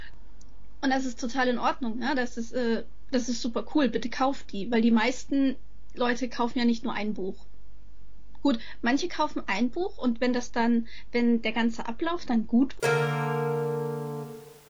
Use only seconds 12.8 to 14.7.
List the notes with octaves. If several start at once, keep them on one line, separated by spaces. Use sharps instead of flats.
D3 A#3 A#4